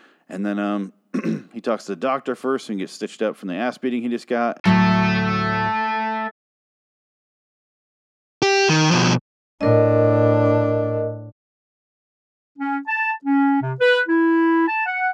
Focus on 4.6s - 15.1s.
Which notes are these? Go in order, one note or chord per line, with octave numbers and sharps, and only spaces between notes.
D2 A2 F#3 A3 A4
G4
D#3
B2 F3
A2 D4 A#4 D#5
C#4
A5
C#4
C3
B4
E4
A5
F#5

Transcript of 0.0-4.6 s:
and then um, he talks to the doctor first and gets stitched up from the ass beating he just got.